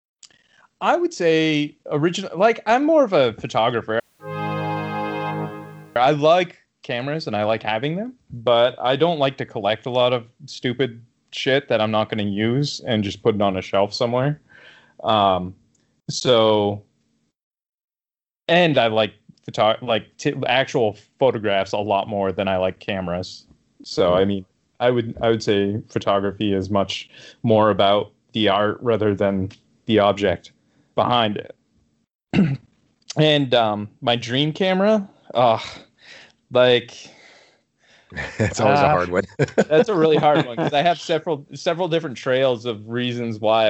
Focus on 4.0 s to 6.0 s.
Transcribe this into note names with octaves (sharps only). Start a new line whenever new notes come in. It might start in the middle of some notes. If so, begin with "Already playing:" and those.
G#2 D#3 G#4 C5